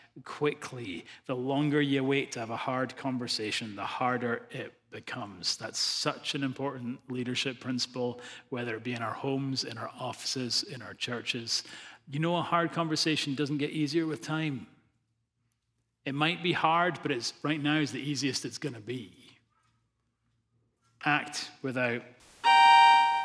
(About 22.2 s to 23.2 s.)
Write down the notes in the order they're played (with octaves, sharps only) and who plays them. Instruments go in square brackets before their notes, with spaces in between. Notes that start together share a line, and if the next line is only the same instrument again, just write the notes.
[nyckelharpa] G5 A#5